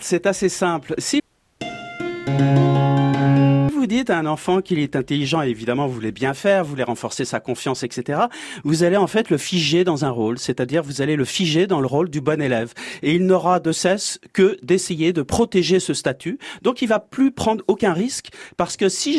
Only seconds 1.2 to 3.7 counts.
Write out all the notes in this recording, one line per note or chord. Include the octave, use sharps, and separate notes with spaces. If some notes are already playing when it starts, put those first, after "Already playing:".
F5
F4
C#3
C#3
F4
C#4
G5
C#3
C#4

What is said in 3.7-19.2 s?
vous dites à un enfant qu'il est intelligent, et évidemment, vous voulez bien faire, vous voulez renforcer sa confiance, etc., vous allez en fait le figer dans un rôle, c'est-à-dire vous allez le figer dans le rôle du bon élève. Et il n'aura de cesse que d'essayer de protéger ce statut. Donc, il va plus prendre aucun risque, parce que si